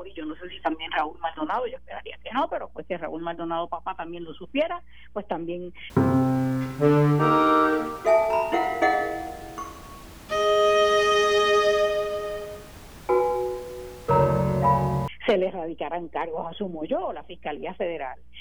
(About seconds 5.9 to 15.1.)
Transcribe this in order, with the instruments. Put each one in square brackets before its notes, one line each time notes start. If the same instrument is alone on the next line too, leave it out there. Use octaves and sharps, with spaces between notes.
[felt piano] C3
[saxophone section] D3
A#3 D#4 G4 A4 A#4
[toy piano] F#4 A4 E5 G#5 A5
A#5 B5
E4 F4 G4 A#4 F5 F#5
E4 G#4 A#4 D#5 F5 F#5
C#6
[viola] G#4 D#5
[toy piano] F#4 B4 G#5
[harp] F#1 D2 [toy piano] A#4 C#5 A#5
[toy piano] F5 G#5 B5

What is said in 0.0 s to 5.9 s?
Y yo no sé si también Raúl Maldonado yo esperaría que no pero pues que Raúl Maldonado papá también lo supiera pues también